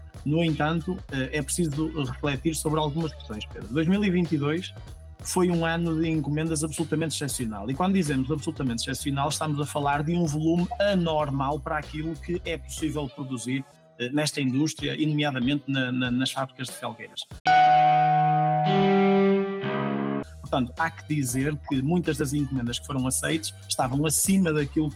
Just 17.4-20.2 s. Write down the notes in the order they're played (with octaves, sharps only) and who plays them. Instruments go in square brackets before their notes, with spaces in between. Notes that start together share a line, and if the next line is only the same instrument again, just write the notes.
[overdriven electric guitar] D#3 [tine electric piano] F#5
[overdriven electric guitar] G3
C#2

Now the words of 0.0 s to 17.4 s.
No entanto, eh, é preciso refletir sobre algumas questões, Pedro. 2022 foi um ano de encomendas absolutamente excepcional. E quando dizemos absolutamente excepcional, estamos a falar de um volume anormal para aquilo que é possível produzir eh, nesta indústria e, nomeadamente, na, na, nas fábricas de felgueiras.